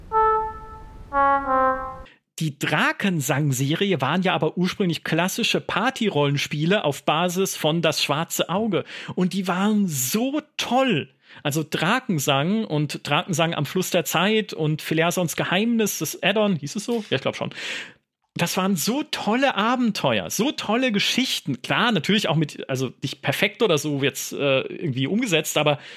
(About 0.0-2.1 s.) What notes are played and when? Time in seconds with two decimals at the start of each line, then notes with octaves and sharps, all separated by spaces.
0.13 A4
1.14 C#4
1.47 C4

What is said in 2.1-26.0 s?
die Drakensang-Serie waren ja aber ursprünglich klassische Party-Rollenspiele auf Basis von Das Schwarze Auge. Und die waren so toll. Also Drakensang und Drakensang am Fluss der Zeit und Phileasons Geheimnis, das Addon, hieß es so? Ja, ich glaube schon. Das waren so tolle Abenteuer, so tolle Geschichten. Klar, natürlich auch mit, also nicht perfekt oder so jetzt äh, irgendwie umgesetzt, aber